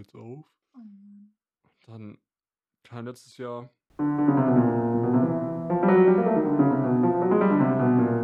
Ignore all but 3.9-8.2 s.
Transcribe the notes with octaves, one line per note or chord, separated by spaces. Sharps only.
D3
D3
C#3
C3
B2
A#2
A#2
B2
C3
E3
F3
G3
F#3
G3
A#3
A3
D#3
D3
C#3
C3
B2
F3
F#3
G#3
G3
D3
C3
B2
A#2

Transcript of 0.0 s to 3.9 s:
du jetzt auf? Mann. Und dann kam letztes Jahr,